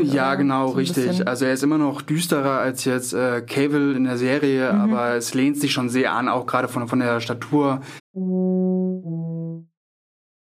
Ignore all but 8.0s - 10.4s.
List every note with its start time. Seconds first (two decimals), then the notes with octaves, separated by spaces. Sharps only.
8.17 F#3
9.04 E3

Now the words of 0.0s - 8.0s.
Ja, genau, So ein richtig. Also er ist immer noch düsterer als jetzt äh, Cavill in der Serie, Mhm. aber es lehnt sich schon sehr an, auch gerade von, von der Statur.